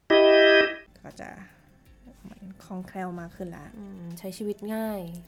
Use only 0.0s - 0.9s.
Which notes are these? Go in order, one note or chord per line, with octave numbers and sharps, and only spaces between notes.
E4 G4 D#5